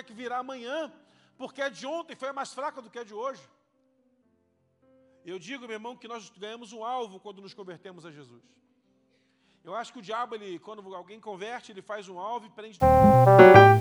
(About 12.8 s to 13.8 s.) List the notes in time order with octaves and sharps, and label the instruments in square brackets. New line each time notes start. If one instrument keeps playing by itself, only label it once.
[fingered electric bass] D#1 [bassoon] C4
[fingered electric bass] A1 F2 G#3
B2
[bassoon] G3
[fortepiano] F#3
[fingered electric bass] A2 [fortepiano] G4 G5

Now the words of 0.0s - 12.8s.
que virá amanhã, porque a de ontem foi mais fraca do que a de hoje. Eu digo, meu irmão, que nós ganhamos um alvo quando nos convertemos a Jesus. Eu acho que o diabo, ele, quando alguém converte, ele faz um alvo e prende